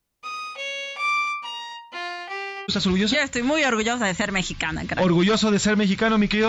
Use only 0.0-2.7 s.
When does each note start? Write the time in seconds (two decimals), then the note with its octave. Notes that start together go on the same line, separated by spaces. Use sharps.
0.24 D#6
0.57 C#5
0.97 D6
1.43 A#5
1.92 F4
2.29 G4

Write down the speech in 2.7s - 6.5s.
estás orgulloso? Yo estoy muy orgullosa de ser mexicana, caray. ¿Orgulloso de ser mexicano, mi querido